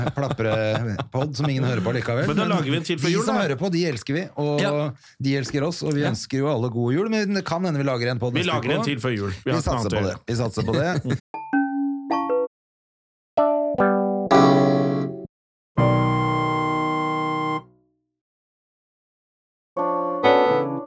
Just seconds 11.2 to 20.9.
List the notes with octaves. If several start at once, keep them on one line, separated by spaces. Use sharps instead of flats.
A5
C#4
E4 F5 A5 A#5 C#6
B4
D4 D5 E5
G3 B3
B1 C#3 F#3 E4 G4
B1 D#3 D5 C6
F3 D4 C#5
B3 C#4 F#4 A4 D5
C#3 E3 C#4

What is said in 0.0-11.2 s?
plaprepod som ingen hører på likevel. Men da lager vi en til før de som hører på, de elsker vi, og Ja. de elsker oss. Og vi ønsker jo alle god jul, men det kan hende vi lager en pod Vi lager en til før jul. Vi Vi, satser på det. Vi satser på det.